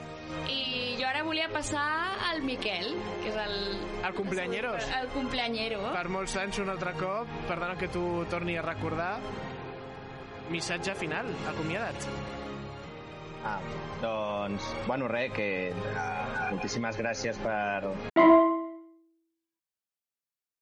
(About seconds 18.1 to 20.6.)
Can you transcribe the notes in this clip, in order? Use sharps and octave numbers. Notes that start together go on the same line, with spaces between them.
E4 E5 C6 C7